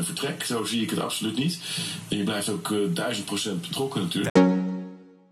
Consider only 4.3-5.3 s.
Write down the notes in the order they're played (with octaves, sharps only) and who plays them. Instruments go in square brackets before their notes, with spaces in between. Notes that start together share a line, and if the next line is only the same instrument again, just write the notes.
[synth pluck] F#3 C#4 A#4